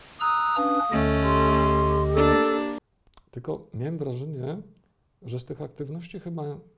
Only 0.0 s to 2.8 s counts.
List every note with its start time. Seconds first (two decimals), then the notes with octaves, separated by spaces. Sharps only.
0.20 A#5 D#6 E6 F#6
0.56 C#4 D4 B4 F5
0.92 D2 D3 A3 C#4 D#5
1.23 G4 C6
2.13 A#3 D4 A4